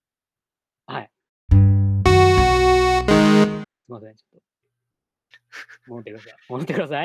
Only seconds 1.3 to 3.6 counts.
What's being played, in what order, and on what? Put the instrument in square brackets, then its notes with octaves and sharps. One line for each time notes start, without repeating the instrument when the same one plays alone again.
[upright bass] G2
[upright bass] F#2 D#3 [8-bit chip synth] F#4
[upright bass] B1
[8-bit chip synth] D#3 G#3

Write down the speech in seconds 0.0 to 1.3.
はい、